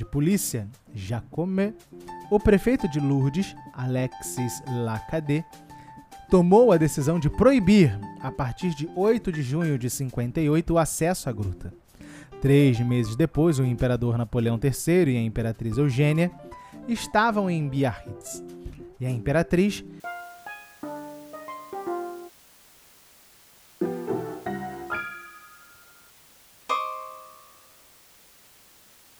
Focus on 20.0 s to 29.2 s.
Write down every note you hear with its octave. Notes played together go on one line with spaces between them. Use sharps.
F5
G#5
D4
D#5
C6
G4
F4
F3 B3 G4
B1 E3 F#4 G4 A4
C#2 G3 F#5 A#6
D#6 F6 G#6 D7
C5 D#5 C#6 D6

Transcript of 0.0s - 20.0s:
polícia Jacome, o prefeito de Lourdes, Alexis Lacadé, tomou a decisão de proibir, a partir de 8 de junho de 58, o acesso à gruta. Três meses depois, o imperador Napoleão III e a imperatriz Eugênia estavam em Biarritz. E a imperatriz,